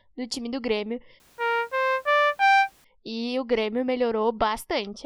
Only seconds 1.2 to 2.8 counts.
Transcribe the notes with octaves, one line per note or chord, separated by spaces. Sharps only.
A#4
C5
D5
G5